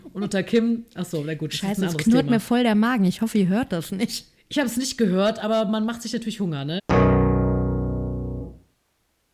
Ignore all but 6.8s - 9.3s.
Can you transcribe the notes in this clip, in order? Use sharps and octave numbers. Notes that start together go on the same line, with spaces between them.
B1 F#2 D#3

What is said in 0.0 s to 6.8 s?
Und unter Kim, ach so, na gut, Scheiße, es knurrt Thema. mir voll der Magen. Ich hoffe, ihr hört das nicht. Ich habe es nicht gehört, aber man macht sich natürlich Hunger, ne?